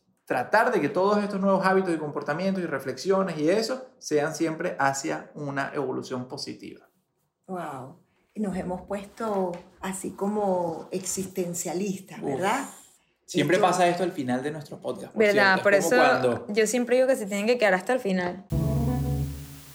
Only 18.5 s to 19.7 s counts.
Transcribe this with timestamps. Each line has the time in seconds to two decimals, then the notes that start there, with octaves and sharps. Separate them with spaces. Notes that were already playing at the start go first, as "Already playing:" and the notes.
18.52 D2 C#3 E3
18.63 A3
18.76 A#3
18.87 B3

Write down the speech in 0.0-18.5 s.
tratar de que todos estos nuevos hábitos y comportamientos y reflexiones y eso sean siempre hacia una evolución positiva. Wow. Nos hemos puesto así como existencialistas, ¿verdad? Siempre pasa esto al final de nuestro podcast. ¿Verdad? cierto. Por Es eso cuando- yo siempre digo que se tienen que quedar hasta el final.